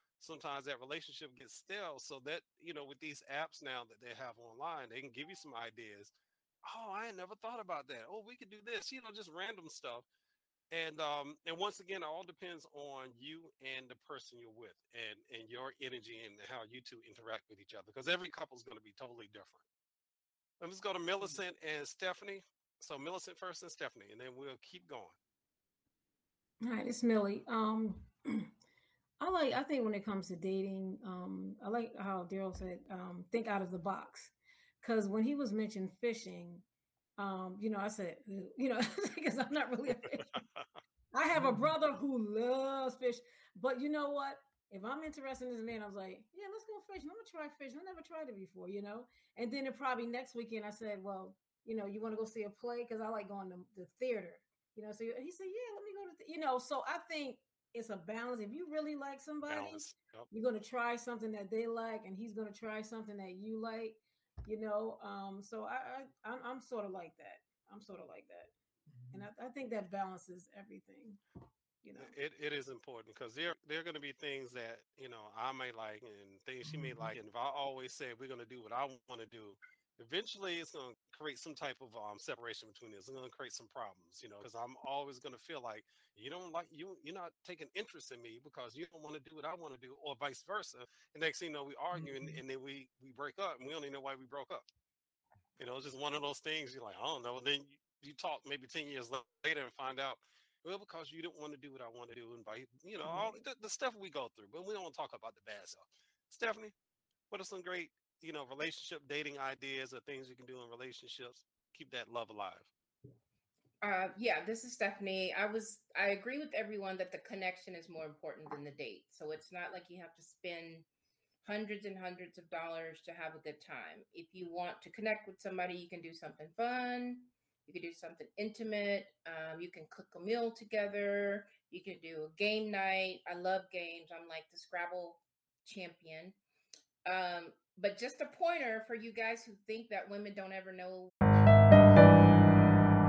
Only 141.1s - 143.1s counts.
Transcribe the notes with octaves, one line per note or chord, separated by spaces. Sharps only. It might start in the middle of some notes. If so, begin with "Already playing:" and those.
G#1
G#1 E5
G2 D#5
E3 D5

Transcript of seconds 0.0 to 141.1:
sometimes that relationship gets stale. So that, you know, with these apps now that they have online, they can give you some ideas oh, I never thought about that. Oh, we could do this, you know, just random stuff. And um, and once again, it all depends on you and the person you're with and and your energy and how you two interact with each other because every couple is going to be totally different. Let's go to mm-hmm. Millicent and Stephanie. So Millicent first and Stephanie, and then we'll keep going. All right, it's Millie. Um, I like. I think when it comes to dating, um, I like how Daryl said, um, think out of the box because when he was mentioned fishing, um, you know, I said, you know, because I'm not really a fish. I have a brother who loves fish, but you know what? If I'm interested in this man, I was like, yeah, let's go fishing. I'm gonna try fishing. I never tried it before, you know. And then it probably next weekend, I said, well, you know, you want to go see a play because I like going to the theater, you know. So he said, yeah, let me go to, the, you know. So I think it's a balance. If you really like somebody, yep. you're gonna try something that they like, and he's gonna try something that you like you know um so i, I I'm, I'm sort of like that i'm sort of like that mm-hmm. and I, I think that balances everything you know it, it is important because there there are going to be things that you know i may like and things she may mm-hmm. like and if i always say we're going to do what i want to do eventually it's going to create some type of um, separation between us. It's going to create some problems, you know, because I'm always going to feel like you don't like you, you're not taking interest in me because you don't want to do what I want to do, or vice versa. And next thing you know, we argue mm-hmm. and, and, then we we break up, and we don't even know why we broke up. You know, it's just one of those things. You're like, I don't know. Then you, you talk maybe ten years later and find out. Well, because you didn't want to do what I want to do, and by you know all the, the stuff we go through, but we don't talk about the bad stuff. Stephanie, what are some great you know, relationship dating ideas or things you can do in relationships, keep that love alive. Uh, yeah, this is Stephanie. I was I agree with everyone that the connection is more important than the date. So it's not like you have to spend hundreds and hundreds of dollars to have a good time. If you want to connect with somebody, you can do something fun. You can do something intimate. Um, you can cook a meal together. You can do a game night. I love games. I'm like the Scrabble champion. Um, but just a pointer for you guys who think that women don't ever know